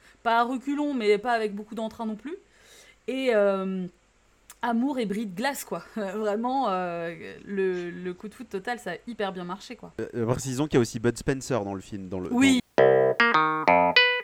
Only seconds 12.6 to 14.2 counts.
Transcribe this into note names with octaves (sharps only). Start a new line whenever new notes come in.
C2
A#3
D#3
F2
B4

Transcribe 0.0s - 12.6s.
pas à reculons, mais pas avec beaucoup d'entrain non plus, et amour et bris de glace quoi, vraiment euh, le, le coup de foot total ça a hyper bien marché quoi. Euh, précisons qu'il y a aussi Bud Spencer dans le film, dans le, dans- Oui.